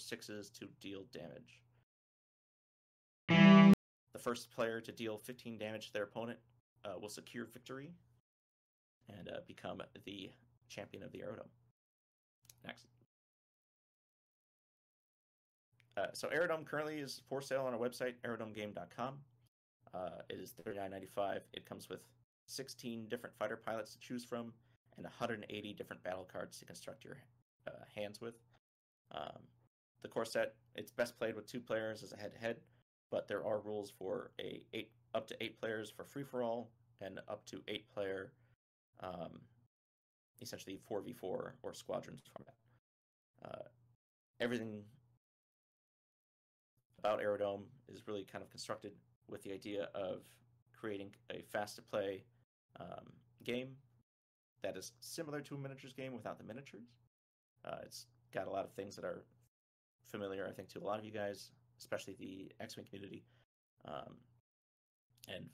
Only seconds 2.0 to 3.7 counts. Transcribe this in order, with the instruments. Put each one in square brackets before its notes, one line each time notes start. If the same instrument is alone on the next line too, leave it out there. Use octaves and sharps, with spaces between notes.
[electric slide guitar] E3 [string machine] G3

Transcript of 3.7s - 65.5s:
The first player to deal 15 damage to their opponent uh, will secure victory and uh, become the champion of the Aerodome. Next. Uh, so Aerodome currently is for sale on our website, aerodomegame.com. Uh, it is $39.95. It comes with 16 different fighter pilots to choose from and 180 different battle cards to construct your uh, hands with. Um, the core set it's best played with two players as a head-to-head, but there are rules for a eight up to eight players for free for all and up to eight player, um, essentially four v four or squadrons format. Uh, everything about Aerodome is really kind of constructed with the idea of creating a fast to play um, game that is similar to a miniatures game without the miniatures. Uh, it's got a lot of things that are familiar, I think, to a lot of you guys, especially the X Wing community um, and